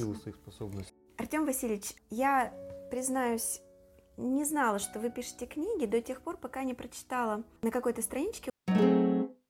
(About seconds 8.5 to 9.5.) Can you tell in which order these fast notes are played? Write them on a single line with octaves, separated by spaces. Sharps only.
F#3 D#4 A3 G#4 C4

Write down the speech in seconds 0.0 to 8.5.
силу своих способностей. Артем Васильевич, я признаюсь, не знала, что вы пишете книги до тех пор, пока не прочитала на какой-то страничке